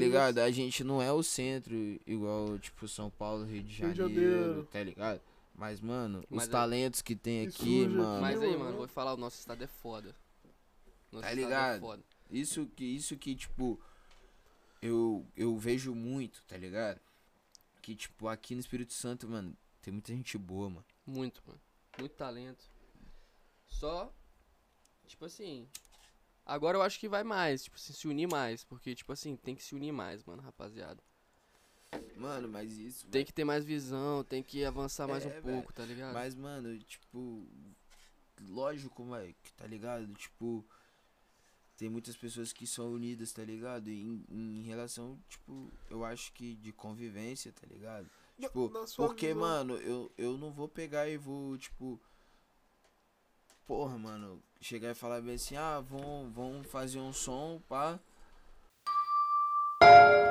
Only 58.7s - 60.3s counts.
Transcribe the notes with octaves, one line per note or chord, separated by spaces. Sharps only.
D6
G#4 D5 F5